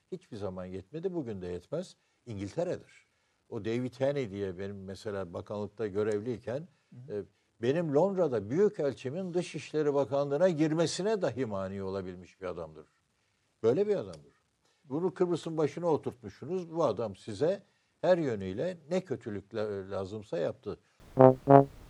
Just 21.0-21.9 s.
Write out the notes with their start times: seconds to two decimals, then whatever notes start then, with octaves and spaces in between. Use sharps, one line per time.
21.18 C3
21.49 C#3